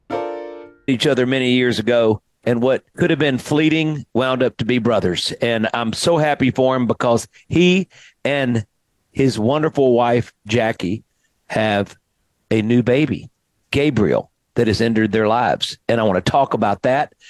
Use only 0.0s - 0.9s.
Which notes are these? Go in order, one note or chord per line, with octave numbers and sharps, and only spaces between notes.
D4 F4 A4 A#4 C5 D5